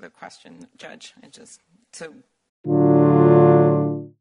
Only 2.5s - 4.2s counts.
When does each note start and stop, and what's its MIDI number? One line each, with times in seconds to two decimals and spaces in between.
2.67 4.06 45
2.67 4.06 50
2.67 4.06 54
2.67 4.06 62
2.67 4.06 65